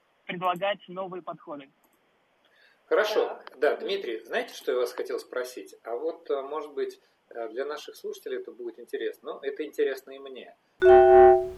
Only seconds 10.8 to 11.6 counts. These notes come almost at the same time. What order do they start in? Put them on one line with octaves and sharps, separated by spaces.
F#4 E5 G5